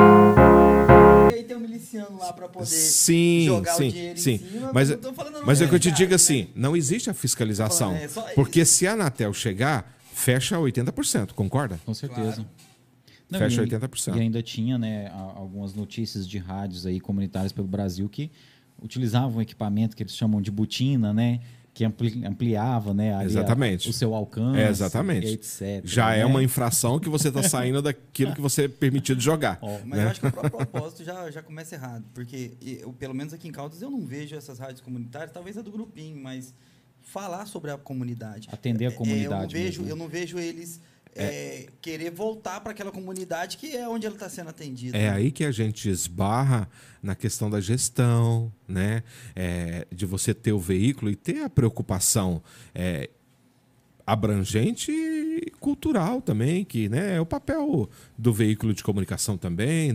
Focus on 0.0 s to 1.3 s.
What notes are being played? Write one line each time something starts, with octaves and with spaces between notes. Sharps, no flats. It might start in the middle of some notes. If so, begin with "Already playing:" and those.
Already playing: G#2 F3 G#3 F4
C#2 C#3 F3
C#2 C#3 F3